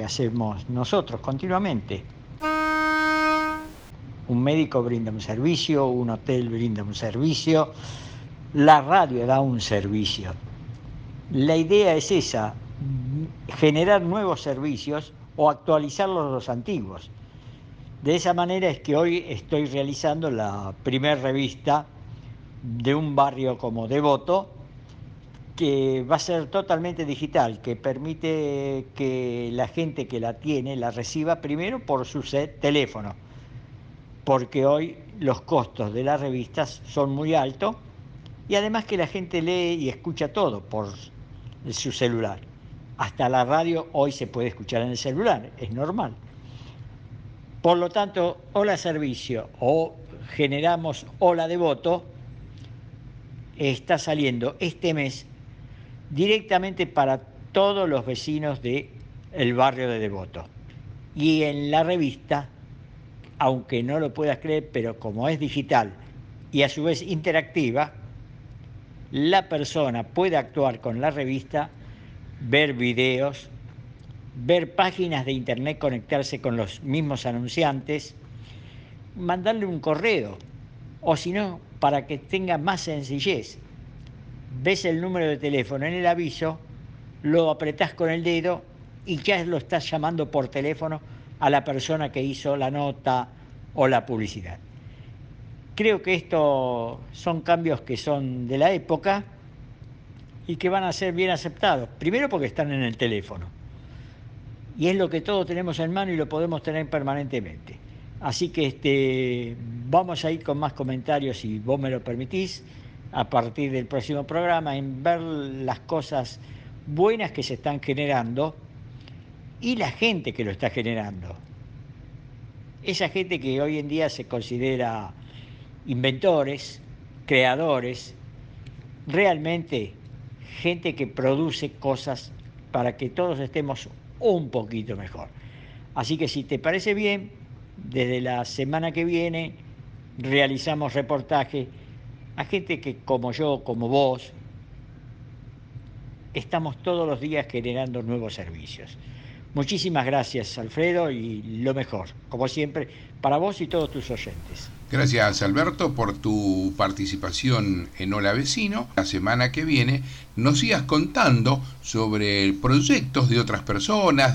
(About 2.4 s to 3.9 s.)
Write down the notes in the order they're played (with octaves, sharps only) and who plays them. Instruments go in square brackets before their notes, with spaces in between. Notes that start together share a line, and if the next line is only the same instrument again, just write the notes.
[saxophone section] D#4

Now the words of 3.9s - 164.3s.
Un médico brinda un servicio, un hotel brinda un servicio, la radio da un servicio. La idea es esa, generar nuevos servicios o actualizar los antiguos. De esa manera es que hoy estoy realizando la primera revista de un barrio como Devoto, que va a ser totalmente digital, que permite que la gente que la tiene la reciba primero por su teléfono, porque hoy los costos de las revistas son muy altos y además que la gente lee y escucha todo por su celular. Hasta la radio hoy se puede escuchar en el celular, es normal. Por lo tanto, Hola Servicio o generamos Hola Devoto está saliendo este mes directamente para todos los vecinos del el barrio de Devoto. Y en la revista, aunque no lo puedas creer, pero como es digital y a su vez interactiva, la persona puede actuar con la revista, ver videos, ver páginas de internet, conectarse con los mismos anunciantes, mandarle un correo, o si no, para que tenga más sencillez. Ves el número de teléfono en el aviso, lo apretás con el dedo y ya lo estás llamando por teléfono a la persona que hizo la nota o la publicidad. Creo que estos son cambios que son de la época y que van a ser bien aceptados. Primero porque están en el teléfono y es lo que todos tenemos en mano y lo podemos tener permanentemente. Así que este, vamos a ir con más comentarios, si vos me lo permitís, a partir del próximo programa, en ver las cosas buenas que se están generando y la gente que lo está generando. Esa gente que hoy en día se considera inventores, creadores, realmente gente que produce cosas para que todos estemos un poquito mejor. Así que si te parece bien, desde la semana que viene realizamos reportaje a gente que como yo, como vos, estamos todos los días generando nuevos servicios. Muchísimas gracias, Alfredo, y lo mejor, como siempre, para vos y todos tus oyentes. Gracias Alberto por tu participación en Hola Vecino. La semana que viene nos sigas contando sobre proyectos de otras personas,